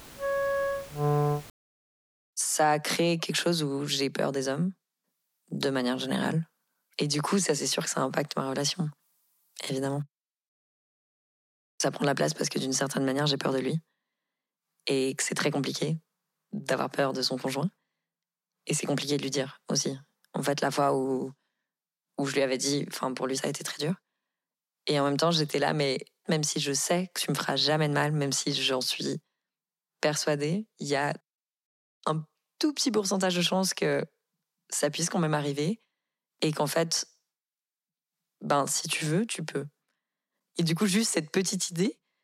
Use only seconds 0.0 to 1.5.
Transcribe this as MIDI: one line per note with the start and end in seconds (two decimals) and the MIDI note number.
0.18 0.83 73
0.90 1.35 50